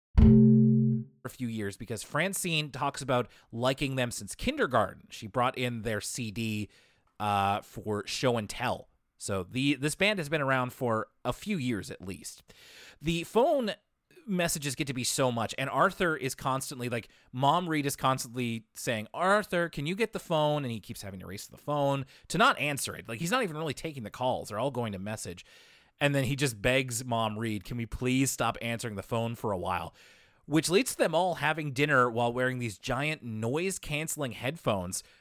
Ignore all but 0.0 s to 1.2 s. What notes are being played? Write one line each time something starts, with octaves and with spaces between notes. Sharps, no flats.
C3 A3